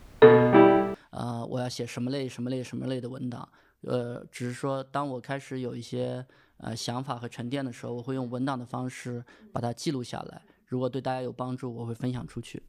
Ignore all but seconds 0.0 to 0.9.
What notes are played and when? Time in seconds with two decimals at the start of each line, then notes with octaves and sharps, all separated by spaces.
0.22 B2 A4
0.53 G3 E4 G4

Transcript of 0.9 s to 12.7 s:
呃我要写什么类什么类什么类的文档，呃，只是说当我开始有一些呃想法和沉淀的时候，我会用文档的方式把它记录下来。如果对大家有帮助，我会分享出去。